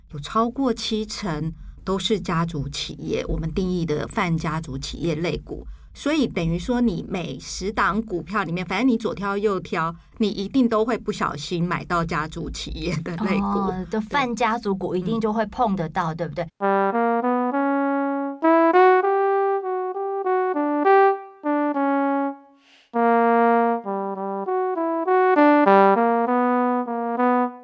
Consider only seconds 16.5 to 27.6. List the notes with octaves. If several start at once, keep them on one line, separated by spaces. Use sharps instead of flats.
G3
A#3
B3
C#4
E4
F#4
G4
F#4
G4
F#4
D4
G4
D4
C#4
A#3
G3
G3
F#4
E4
F#4
D4
G3
A#3
B3
A#3
B3